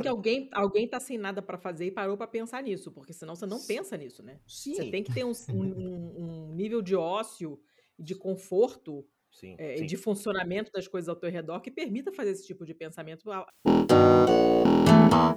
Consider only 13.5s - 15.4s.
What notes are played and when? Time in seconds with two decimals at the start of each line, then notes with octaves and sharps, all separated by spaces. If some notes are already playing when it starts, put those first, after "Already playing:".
13.65 E1
13.89 G2 B2 D#3
14.27 A#1 F#5
14.64 E1
14.86 E3 A3
15.11 E2 E3 A#3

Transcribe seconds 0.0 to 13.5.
que alguém, alguém tá sem nada para fazer e parou para pensar nisso, porque senão você não Sim. pensa nisso, né? Sim. Você tem que ter um, um, um nível de ócio, de conforto sim, é, sim. de funcionamento das coisas ao teu redor que permita fazer esse tipo de pensamento ao,